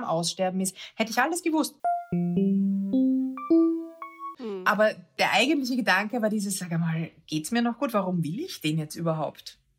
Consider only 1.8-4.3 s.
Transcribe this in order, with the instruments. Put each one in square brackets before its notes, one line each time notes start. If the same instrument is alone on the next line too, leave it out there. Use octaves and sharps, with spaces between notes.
[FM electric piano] F5
F3
G3
C4
D6
E4
C#6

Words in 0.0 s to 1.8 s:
am Aussterben ist. Hätte ich alles gewusst.